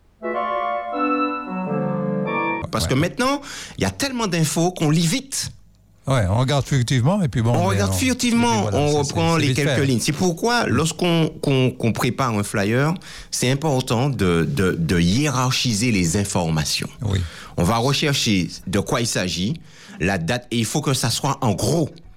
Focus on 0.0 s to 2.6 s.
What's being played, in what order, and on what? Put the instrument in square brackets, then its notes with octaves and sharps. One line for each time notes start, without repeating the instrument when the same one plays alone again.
[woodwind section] G#3 A3 F4 F#4 B4 E5
D5 F5 C6 C#6
B3 D4 E6
F#3
D3 F3 G3 A#3
B2 E4 A5 A#5 C#6 D6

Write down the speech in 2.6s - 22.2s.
ouais, Parce que maintenant, il y a tellement d'infos qu'on lit vite. Ouais, on regarde furtivement et puis bon. On regarde et furtivement, voilà, on reprend les quelques fait. lignes. C'est pourquoi, lorsqu'on qu'on qu'on prépare un flyer, c'est important de, de, de hiérarchiser les informations. Oui. On va rechercher de quoi il s'agit, la date, et il faut que ça soit en gros.